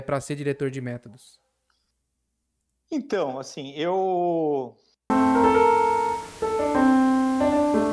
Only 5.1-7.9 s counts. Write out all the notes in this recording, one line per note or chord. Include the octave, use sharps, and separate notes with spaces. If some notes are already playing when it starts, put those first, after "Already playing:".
Already playing: A3 C4 A4
A#4
A4
A#4
A4
D4
C4
D4
D4
A3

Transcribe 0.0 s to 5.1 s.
para ser diretor de métodos? Então, assim, eu,